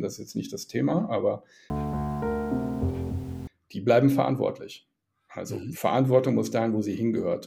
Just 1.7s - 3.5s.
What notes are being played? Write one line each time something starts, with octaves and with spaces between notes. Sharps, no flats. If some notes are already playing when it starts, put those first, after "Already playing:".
Already playing: D2 D3
D2
D2 A#4
C3
F1
F1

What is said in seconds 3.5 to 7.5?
die bleiben verantwortlich. Also mhm. Verantwortung muss dahin, wo sie hingehört.